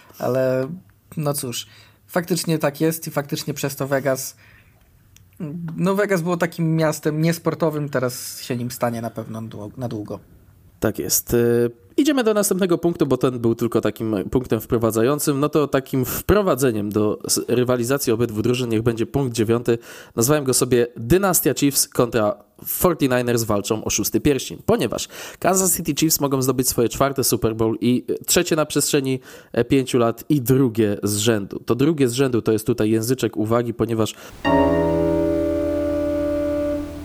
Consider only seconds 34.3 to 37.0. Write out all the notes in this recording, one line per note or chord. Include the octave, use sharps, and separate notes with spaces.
E2 C#4 D4 E4 A#5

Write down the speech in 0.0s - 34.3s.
Ale no cóż, faktycznie tak jest i faktycznie przez to Vegas. No, Vegas było takim miastem niesportowym, teraz się nim stanie na pewno na długo. Tak jest. Idziemy do następnego punktu, bo ten był tylko takim punktem wprowadzającym. No to takim wprowadzeniem do rywalizacji obydwu drużyn niech będzie punkt dziewiąty. Nazwałem go sobie Dynastia Chiefs kontra 49ers walczą o szósty pierścień, ponieważ Kansas City Chiefs mogą zdobyć swoje czwarte Super Bowl i trzecie na przestrzeni e, pięciu lat i drugie z rzędu. To drugie z rzędu to jest tutaj języczek uwagi, ponieważ